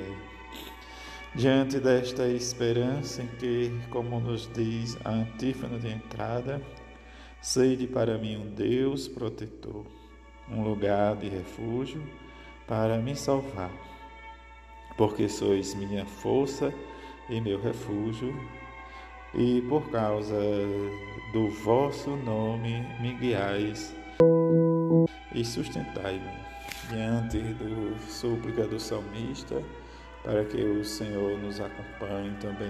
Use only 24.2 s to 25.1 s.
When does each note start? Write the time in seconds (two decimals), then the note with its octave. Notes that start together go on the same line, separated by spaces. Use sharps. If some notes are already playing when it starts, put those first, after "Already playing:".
Already playing: E3 B4
24.50 E3
24.90 E3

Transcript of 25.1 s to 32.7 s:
e sustentai-me. Diante do súplica do salmista, para que o Senhor nos acompanhe também